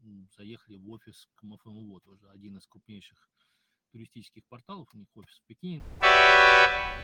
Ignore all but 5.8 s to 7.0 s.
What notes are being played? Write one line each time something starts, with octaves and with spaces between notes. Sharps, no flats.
F#4 G4 B4 C#5 D5 E5